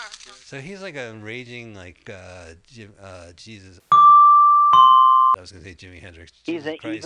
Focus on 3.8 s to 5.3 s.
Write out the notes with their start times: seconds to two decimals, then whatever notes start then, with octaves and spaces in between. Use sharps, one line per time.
3.92 D6
4.73 C6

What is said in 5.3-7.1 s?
I was gonna say Jimi Hendrix. He's an Christ.